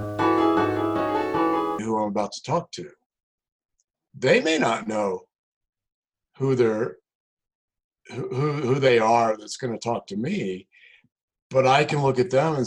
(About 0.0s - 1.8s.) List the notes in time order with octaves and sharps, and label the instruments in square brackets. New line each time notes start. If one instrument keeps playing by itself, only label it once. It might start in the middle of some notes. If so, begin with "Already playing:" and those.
Already playing: [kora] G#2
[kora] E3 [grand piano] F#4 A4
[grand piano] E4 G#4
[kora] G#2 [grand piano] F#4 A4
[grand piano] E4 G#4
[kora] C#4 [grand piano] D#4 F#4
[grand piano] G#4
F#4 A4
[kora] E3 [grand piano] F#4 A4
[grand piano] G#4 B4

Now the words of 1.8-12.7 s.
who I'm about to talk to. They may not know who they're who, who they are that's going to talk to me but i can look at them and